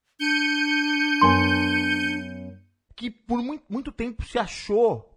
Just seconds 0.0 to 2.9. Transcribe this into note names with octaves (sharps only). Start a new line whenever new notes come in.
D4 G6 C#7 D#7
F#2 B3 G#5 C6